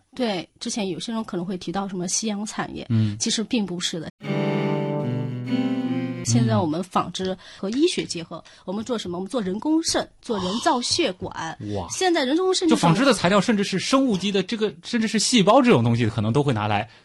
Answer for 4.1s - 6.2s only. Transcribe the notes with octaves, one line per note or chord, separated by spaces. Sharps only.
D3 E3 G3 G#3
B2
G3 A3 B3 C4
B2 F3